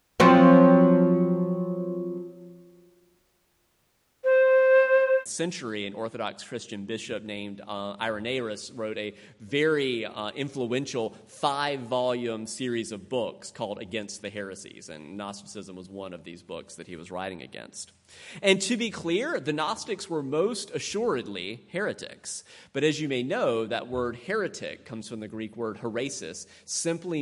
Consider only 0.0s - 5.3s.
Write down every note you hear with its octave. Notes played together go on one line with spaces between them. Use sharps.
F3 F#3 C4
C5